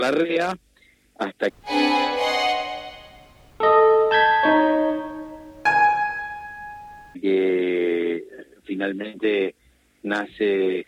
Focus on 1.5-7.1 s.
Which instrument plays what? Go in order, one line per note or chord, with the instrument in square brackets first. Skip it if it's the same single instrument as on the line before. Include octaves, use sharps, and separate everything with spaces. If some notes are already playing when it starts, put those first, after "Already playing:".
[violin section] C4 D4 G#4 B4 F#5 G#5
C#5 D#5 F#5 C6
[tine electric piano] A4 D#5
A5 G6 G#6 B6
D#4 C#5
[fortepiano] G#5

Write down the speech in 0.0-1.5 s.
Larrea, hasta